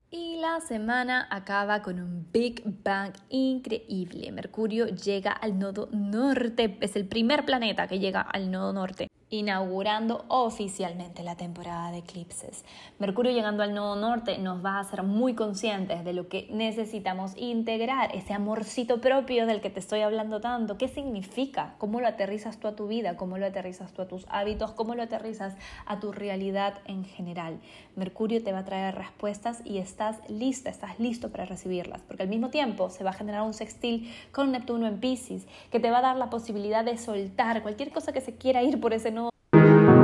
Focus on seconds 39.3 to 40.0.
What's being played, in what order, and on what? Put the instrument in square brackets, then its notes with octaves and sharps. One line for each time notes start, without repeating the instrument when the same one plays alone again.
[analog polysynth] D#3 [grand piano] E3 G#3
[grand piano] B2 [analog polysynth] F#3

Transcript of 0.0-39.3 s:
Y la semana acaba con un Big Bang increíble. Mercurio llega al nodo norte, es el primer planeta que llega al nodo norte inaugurando oficialmente la temporada de eclipses. Mercurio llegando al nodo norte nos va a hacer muy conscientes de lo que necesitamos integrar, ese amorcito propio del que te estoy hablando tanto. ¿Qué significa? ¿Cómo lo aterrizas tú a tu vida? ¿Cómo lo aterrizas tú a tus hábitos? ¿Cómo lo aterrizas a tu realidad en general? Mercurio te va a traer respuestas y estás lista, estás listo para recibirlas, porque al mismo tiempo se va a generar un sextil con Neptuno en Pisces que te va a dar la posibilidad de soltar cualquier cosa que se quiera ir por ese nodo